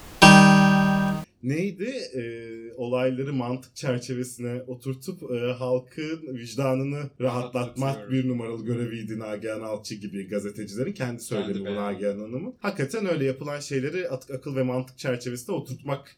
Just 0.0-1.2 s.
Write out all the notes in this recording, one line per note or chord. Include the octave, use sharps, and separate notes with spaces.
D#3 G3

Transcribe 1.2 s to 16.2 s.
neydi? Ee, olayları mantık çerçevesine oturtup e, halkın vicdanını rahatlatmak bir numaralı göreviydi Nagihan Alçı gibi gazetecilerin. Kendi söyledi Kendi bu. Nagihan Hanım'ın. Hakikaten öyle yapılan şeyleri at- akıl ve mantık çerçevesinde oturtmak